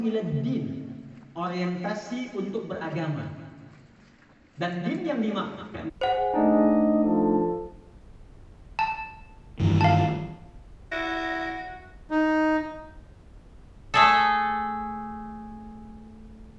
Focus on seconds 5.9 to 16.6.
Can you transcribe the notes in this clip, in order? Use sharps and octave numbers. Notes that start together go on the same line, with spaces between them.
G#4 C5 F#5
A3 D4 D#4 D#5
F3 A4
A5
G2 D#3 E3
F5 A5
E4 F#4 A#6
D#4
A3 G#4 A4